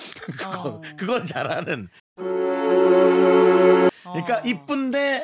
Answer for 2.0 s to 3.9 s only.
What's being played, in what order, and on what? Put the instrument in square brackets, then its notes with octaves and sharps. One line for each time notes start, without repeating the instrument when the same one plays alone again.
[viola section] F#3 C#4 F4 A4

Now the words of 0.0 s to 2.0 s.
그거, 어. 그걸 잘하는.